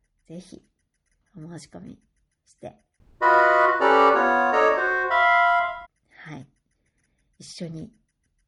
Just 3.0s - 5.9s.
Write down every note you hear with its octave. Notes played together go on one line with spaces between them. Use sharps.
F4 F#4 B4 D#5 B5
C#4 G4 A4 B4 D5 A#5
B3 F4 C#5
D4 A4 C#5 D#5 A#5
F#4 C5
E5 F5 B5 C6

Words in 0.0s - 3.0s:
ぜひ、お申し込みして、